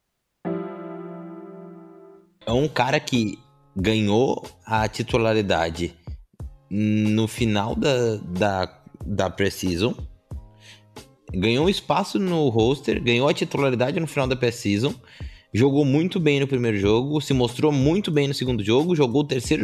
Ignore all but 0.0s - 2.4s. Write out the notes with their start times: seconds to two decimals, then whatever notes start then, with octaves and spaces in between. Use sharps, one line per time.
0.45 F3 G3 E4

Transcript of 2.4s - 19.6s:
é um cara que ganhou a titularidade no final da, da, da Precision, ganhou espaço no roster, ganhou a titularidade no final da Precision, jogou muito bem no primeiro jogo, se mostrou muito bem no segundo jogo, jogou o terceiro